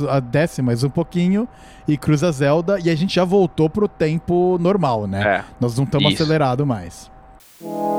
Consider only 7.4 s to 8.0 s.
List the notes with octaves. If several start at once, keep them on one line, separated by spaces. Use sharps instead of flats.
E3 G#3 D4 G#4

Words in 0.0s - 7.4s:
A desce mais um pouquinho e cruza Zelda. E a gente já voltou pro tempo normal, né? É. Nós não estamos acelerado mais.